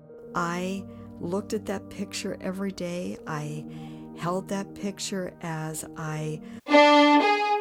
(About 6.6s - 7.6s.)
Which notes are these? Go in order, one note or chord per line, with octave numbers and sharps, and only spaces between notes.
D4
G#4